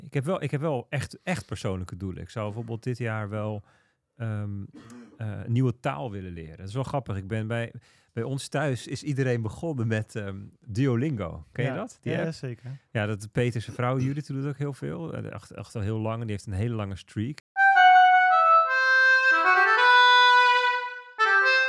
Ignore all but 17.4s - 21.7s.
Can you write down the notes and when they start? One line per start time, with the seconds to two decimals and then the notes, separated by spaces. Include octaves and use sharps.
17.57 G5
17.76 F#5
17.94 F#5
18.13 F#5
18.31 E5
18.68 C5
19.32 E4
19.45 F#4
19.55 G4
19.66 A4
19.77 B4
21.19 A4
21.26 G4
21.44 C5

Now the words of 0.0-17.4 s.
Ik heb wel, ik heb wel echt, echt persoonlijke doelen. Ik zou bijvoorbeeld dit jaar wel ehm, eh, nieuwe taal willen leren. Dat is wel grappig. Ik ben bij, bij ons thuis is iedereen begonnen met ehm, Duolingo. Ken je Ja, dat? Die ja, app? zeker. Ja, dat Peter zijn vrouw Judith doet het ook heel veel. Eh, Echt, echt al heel lang. En die heeft een hele lange streak.